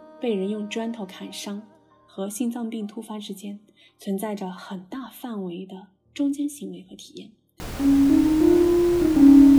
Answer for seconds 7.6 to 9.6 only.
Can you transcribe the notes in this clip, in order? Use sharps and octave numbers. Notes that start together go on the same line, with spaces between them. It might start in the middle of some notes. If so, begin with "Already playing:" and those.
C#4
D#4
F4
D#4
C#4